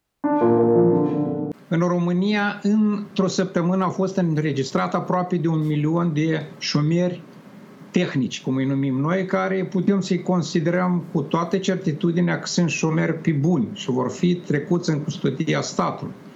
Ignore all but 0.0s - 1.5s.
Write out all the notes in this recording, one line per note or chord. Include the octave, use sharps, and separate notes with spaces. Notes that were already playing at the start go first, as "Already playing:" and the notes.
D4
A#2
A#2
F3
D3
D3
D3